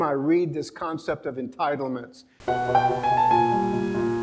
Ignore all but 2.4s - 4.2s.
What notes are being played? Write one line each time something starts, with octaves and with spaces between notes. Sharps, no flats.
B2 F#5
B2
G5
B2
G#5
B2
A5
A#2 G#5
G3
A#2
A#2